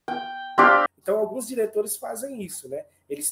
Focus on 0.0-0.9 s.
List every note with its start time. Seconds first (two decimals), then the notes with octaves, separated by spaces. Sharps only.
0.08 G5
0.58 C4 D4 G4 F5